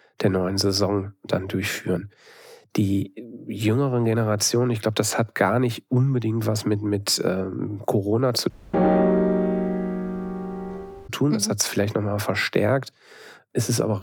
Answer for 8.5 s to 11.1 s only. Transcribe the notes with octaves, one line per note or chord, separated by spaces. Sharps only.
F#3 A#3 C#4 D#4 G4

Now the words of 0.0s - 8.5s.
der neuen Saison dann durchführen. Die jüngeren Generationen, ich glaube, das hat gar nicht unbedingt was mit, mit ähm, Corona zu